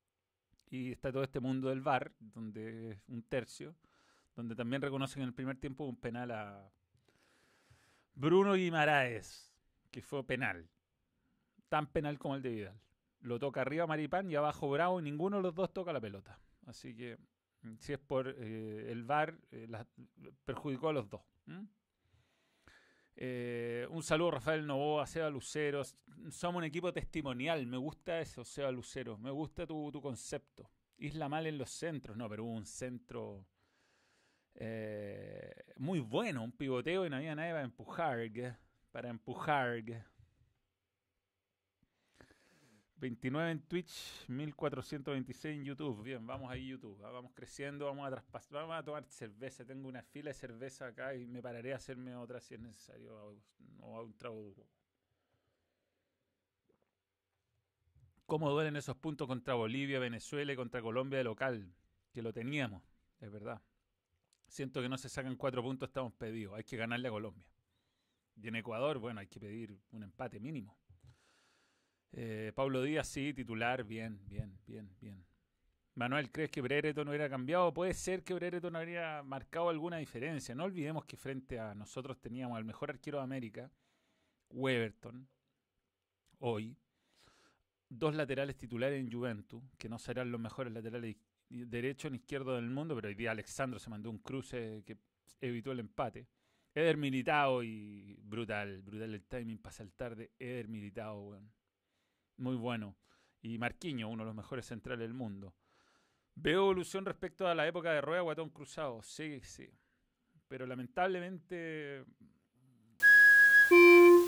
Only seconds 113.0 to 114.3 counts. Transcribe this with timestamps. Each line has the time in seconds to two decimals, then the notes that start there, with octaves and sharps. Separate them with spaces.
113.02 G#6
113.71 F4 D7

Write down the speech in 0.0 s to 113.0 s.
Y está todo este mundo del VAR, donde es un tercio, donde también reconocen en el primer tiempo un penal a Bruno Guimaraes, que fue penal. tan penal como el de Vidal. Lo toca arriba Maripán y abajo Bravo y ninguno de los dos toca la pelota. Así que mm, si es por eh, el VAR, eh, perjudicó a los dos. Eh, un saludo Rafael Novoa, Seba Lucero. Somos un equipo testimonial. Me gusta eso, Seba Lucero. Me gusta tu, tu concepto. Isla Mal en los centros. No, pero hubo un centro muy bueno. Un pivoteo y no había nadie para empujar. Para empujar. 29 en Twitch, 1426 en YouTube. Bien, vamos ahí YouTube. Ah, vamos creciendo, vamos a traspasar, vamos a tomar cerveza. Tengo una fila de cerveza acá y me pararé a hacerme otra si es necesario. O a un trago ¿Cómo duelen esos puntos contra Bolivia, Venezuela y contra Colombia de local? Que lo teníamos, es verdad. Siento que no se sacan cuatro puntos, estamos pedidos. Hay que ganarle a Colombia. Y en Ecuador, bueno, hay que pedir un empate mínimo. Eh, Pablo Díaz, sí, titular, bien, bien, bien, bien. Manuel, ¿crees que Brereton no hubiera cambiado? Puede ser que Brereton habría marcado alguna diferencia. No olvidemos que frente a nosotros teníamos al mejor arquero de América, Weberton, hoy. Dos laterales titulares en Juventus, que no serán los mejores laterales derecho ni izquierdo del mundo, pero hoy día Alexandro se mandó un cruce que evitó el empate. Eder Militao y brutal, brutal el timing para saltar de Eder Militao, weón muy bueno. Y Marquinho, uno de los mejores centrales del mundo. Veo evolución respecto a la época de Rueda Guatón Cruzado. Sí, sí. Pero lamentablemente